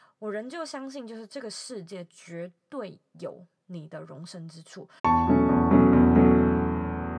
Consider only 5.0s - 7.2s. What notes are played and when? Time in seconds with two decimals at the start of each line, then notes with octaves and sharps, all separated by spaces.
5.04 E2 A5 C#6
5.27 B2 F#3 A3 C#4
5.49 E2
5.70 B2 F#3 A3 C#4
5.93 E2
6.15 B2 F#3 A3 C#4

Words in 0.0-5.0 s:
我仍旧相信，就是这个世界绝对有你的容身之处。